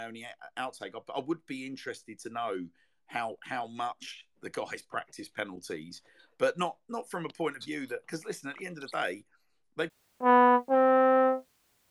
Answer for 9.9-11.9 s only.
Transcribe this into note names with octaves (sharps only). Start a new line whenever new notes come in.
B3
C4